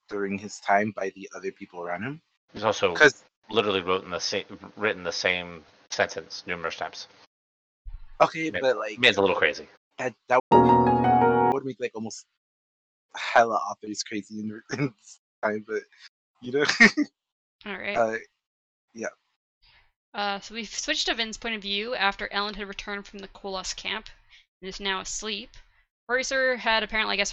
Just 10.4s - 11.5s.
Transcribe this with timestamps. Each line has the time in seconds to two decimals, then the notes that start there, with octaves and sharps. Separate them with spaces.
10.51 E2 B2 A#3 C#4 A#5
10.69 A#5
10.87 G#5
11.04 F#5
11.21 A#4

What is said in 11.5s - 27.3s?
would make like almost hella authors crazy in, in time, but you know, All right. uh, Uh, so we've switched to Vin's point of view after Elend had returned from the Koloss camp and is now asleep. OreSeur had apparently, I guess,